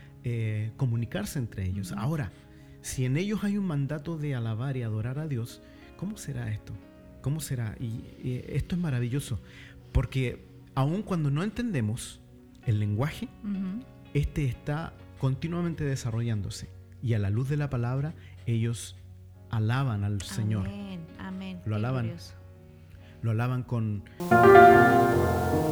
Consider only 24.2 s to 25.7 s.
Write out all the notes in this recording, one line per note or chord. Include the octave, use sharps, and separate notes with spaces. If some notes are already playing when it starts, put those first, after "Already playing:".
Already playing: F3
A#2 F4
G4
F4
C2
F1
D#3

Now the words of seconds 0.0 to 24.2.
eh, comunicarse entre ellos. Ahora, si en ellos hay un mandato de alabar y adorar a Dios, ¿cómo será esto? ¿Cómo será? Y, y esto es maravilloso, porque aun cuando no entendemos el lenguaje, este está continuamente desarrollándose. Y a la luz de la palabra, ellos alaban al Señor. Amén, amén. Lo Qué alaban. glorioso. Lo alaban con,